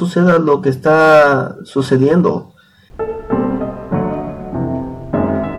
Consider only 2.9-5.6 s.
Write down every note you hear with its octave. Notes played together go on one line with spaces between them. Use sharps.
A4
B2 G3 C4 A4
D#5
D3 F#3 A3
D#5
F2 C3 E3
F#2 D#3 G#3 C4 E5
E5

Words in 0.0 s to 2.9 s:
suceda lo que está sucediendo.